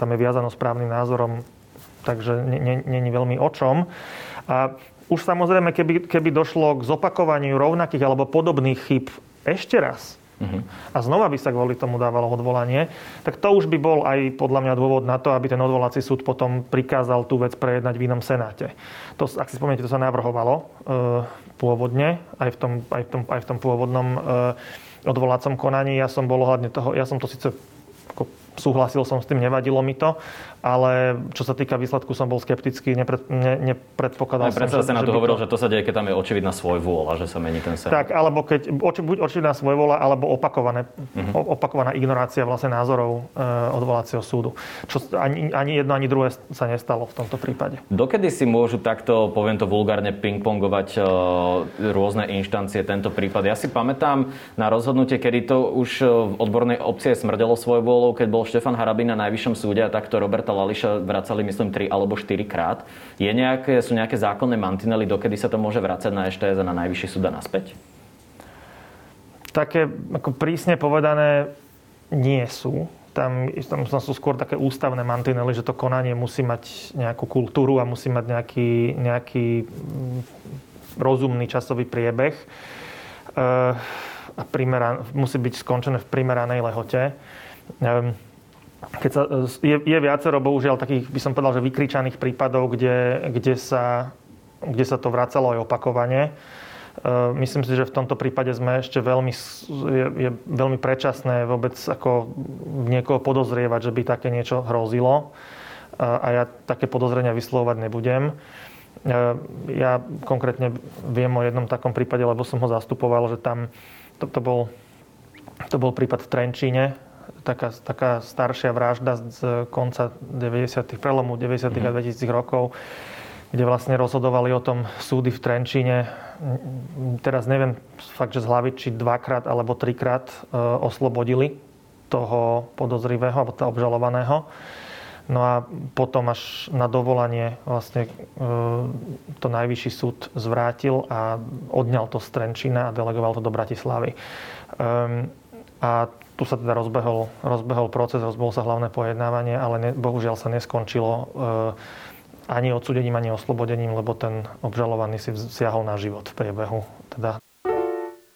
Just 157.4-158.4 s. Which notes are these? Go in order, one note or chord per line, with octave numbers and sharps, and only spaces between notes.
F4 F#4 A4 D5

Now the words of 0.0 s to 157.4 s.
Tam je viazano správnym názorom takže není veľmi o čom. A už samozrejme, keby, keby došlo k zopakovaniu rovnakých alebo podobných chyb ešte raz. A znova by sa kvôli tomu dávalo odvolanie, tak to už by bol aj podľa mňa dôvod na to, aby ten odvolací súd potom prikázal tú vec prejednať v inom senáte. To, ak si spomeniete, to sa navrhovalo e, pôvodne, aj v tom, aj v tom, aj v tom pôvodnom e, odvolacom konaní. Ja som bol ohľadne toho, ja som to síce ako súhlasil som s tým, nevadilo mi to, ale čo sa týka výsledku, som bol skeptický, nepred, ne, nepredpokladal som, predseda že, Senátu že hovoril, to... že to sa deje, keď tam je očividná svojvôľa, že sa mení ten Senát. Tak, alebo keď, oči, buď očividná svojvôľa, alebo opakované, uh-huh. opakovaná ignorácia vlastne názorov e, odvolacieho súdu. Čo ani, ani jedno, ani druhé sa nestalo v tomto prípade. Dokedy si môžu takto, poviem to vulgárne, pingpongovať e, rôzne inštancie tento prípad? Ja si pamätám na rozhodnutie, kedy to už v odbornej opcie smrdelo svojvôľou, keď bol Štefan Harabin na Najvyššom súde a takto Roberta Lališa vracali, myslím, 3 alebo 4 krát. Je nejaké, sú nejaké zákonné mantinely, dokedy sa to môže vrácať na EŠTS a na Najvyšší súd a naspäť? Také, ako prísne povedané, nie sú. Tam, tam sú skôr také ústavné mantinely, že to konanie musí mať nejakú kultúru a musí mať nejaký, nejaký mm, rozumný časový priebeh. Uh, a primeran, musí byť skončené v primeranej lehote. Keď sa, je, je viacero, bohužiaľ, takých, by som povedal, že vykričaných prípadov, kde, kde, sa, kde sa to vracalo aj opakovane. E, myslím si, že v tomto prípade sme ešte veľmi, je, je veľmi predčasné vôbec ako niekoho podozrievať, že by také niečo hrozilo. E, a ja také podozrenia vyslovovať nebudem. E, ja konkrétne viem o jednom takom prípade, lebo som ho zastupoval, že tam to, to, bol, to bol prípad v Trenčíne, taká, taká staršia vražda z konca 90. prelomu 90. Mm. a 2000 mhm. rokov, kde vlastne rozhodovali o tom súdy v Trenčíne. Teraz neviem fakt, že z hlavy, či dvakrát alebo trikrát e, oslobodili toho podozrivého alebo obžalovaného. No a potom až na dovolanie vlastne e, to najvyšší súd zvrátil a odňal to z Trenčína a delegoval to do Bratislavy. Ehm, a tu sa teda rozbehol, rozbehol proces, rozbehol sa hlavné pojednávanie, ale ne, bohužiaľ sa neskončilo e, ani odsudením, ani oslobodením, lebo ten obžalovaný si siahol na život v priebehu teda